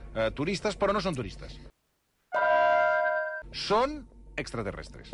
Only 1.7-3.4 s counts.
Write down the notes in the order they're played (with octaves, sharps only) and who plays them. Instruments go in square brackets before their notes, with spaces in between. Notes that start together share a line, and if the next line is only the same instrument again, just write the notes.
[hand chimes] D#5 B5 [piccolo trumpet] F5 [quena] G6